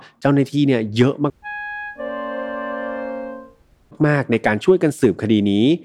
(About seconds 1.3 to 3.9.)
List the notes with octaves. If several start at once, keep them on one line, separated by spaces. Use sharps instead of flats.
G#5
A#3 C#4 C5 D5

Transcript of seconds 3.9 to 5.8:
มากๆ ในการช่วยกันสืบคดีนี้